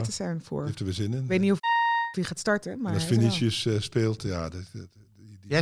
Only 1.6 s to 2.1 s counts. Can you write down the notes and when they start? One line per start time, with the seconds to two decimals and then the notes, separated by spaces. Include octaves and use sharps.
1.64 A#5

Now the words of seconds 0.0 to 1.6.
te zijn voor. Heeft er weer zin in. Ik weet niet of